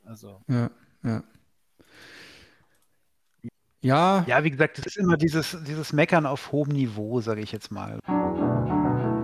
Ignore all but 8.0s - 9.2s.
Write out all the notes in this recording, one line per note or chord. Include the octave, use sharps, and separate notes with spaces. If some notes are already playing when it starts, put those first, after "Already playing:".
F#3 D4
E2
B2 A3 D4
D2
D3 F#3
B2
A3 E4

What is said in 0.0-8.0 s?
Also Ja, ja. Ja, Ja, wie gesagt, das ist immer dieses, dieses Meckern auf hohem Niveau, sage ich jetzt mal.